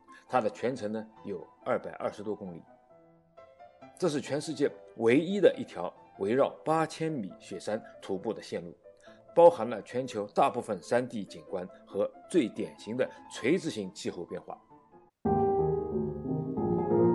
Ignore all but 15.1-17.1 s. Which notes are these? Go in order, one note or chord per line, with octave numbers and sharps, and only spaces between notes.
D#2 G4
D#3 G#4
D2
C3 D#3
A#1 G#4
G#4
A#2 F3 A#4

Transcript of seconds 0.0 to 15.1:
它的全程呢有二百二十多公里。这是全世界唯一的一条围绕八千米雪山徒步的线路，包含了全球大部分山地景观和最典型的垂直型气候变化。